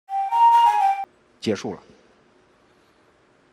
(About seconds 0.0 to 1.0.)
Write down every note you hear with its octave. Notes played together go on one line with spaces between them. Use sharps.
G5
A#5
A#5
G#5
G5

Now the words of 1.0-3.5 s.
结束了。